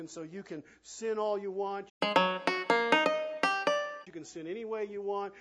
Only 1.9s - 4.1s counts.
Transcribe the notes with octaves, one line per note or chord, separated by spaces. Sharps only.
G#3
F#3
F#4
A#3
D#4
D#5
G4
D5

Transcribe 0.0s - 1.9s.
And so you can sin all you want.